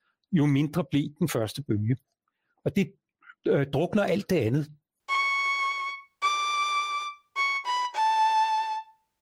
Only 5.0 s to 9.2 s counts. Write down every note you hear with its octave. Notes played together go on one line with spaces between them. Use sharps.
C#6
D6
C#6
B5
A5